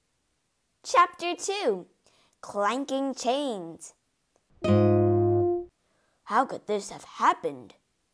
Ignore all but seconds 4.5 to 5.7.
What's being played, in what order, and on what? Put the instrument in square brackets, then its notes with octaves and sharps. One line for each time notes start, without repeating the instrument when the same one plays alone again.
[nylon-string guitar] G#2 D#5 [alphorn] F4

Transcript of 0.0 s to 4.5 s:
Chapter 2 Clanking Chains.